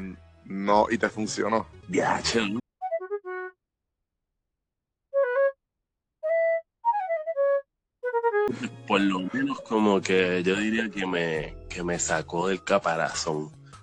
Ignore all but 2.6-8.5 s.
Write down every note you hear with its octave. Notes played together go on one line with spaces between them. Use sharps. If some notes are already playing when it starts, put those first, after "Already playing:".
F#5
E5
F#4
G#4
F#4
C#5
B4
C#5
D#5
E5
A#5
G#5
F#5
E5
D#5
E5
C#5
B4
A#4
A#4
G#4